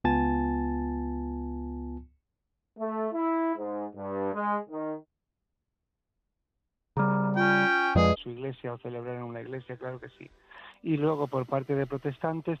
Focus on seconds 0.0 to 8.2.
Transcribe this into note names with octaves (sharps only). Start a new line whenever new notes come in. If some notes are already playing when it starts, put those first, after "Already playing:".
C#2 B3 F4 G#5 A5 A6
A3
E4
G#2
G2
G#3
D#3
C#3 G3 A#5 D6 F6
C#4 F4 G5
F2 F3 G#3 G#4 B4 D5 D#5